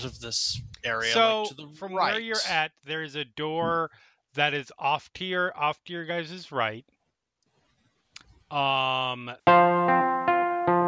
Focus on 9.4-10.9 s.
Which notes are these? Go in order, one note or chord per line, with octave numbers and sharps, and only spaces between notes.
F3 C5 F5
C4
F4
F3